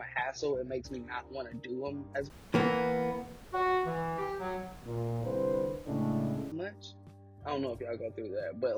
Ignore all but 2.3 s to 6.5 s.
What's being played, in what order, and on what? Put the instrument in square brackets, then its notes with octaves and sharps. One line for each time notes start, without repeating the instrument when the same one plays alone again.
[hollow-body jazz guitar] E3 A#3 B3
[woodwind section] F#4
E3
G4
F#3
[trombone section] A#2
C2 D3 B4 C5
A2 C#3 G#3 A3 D4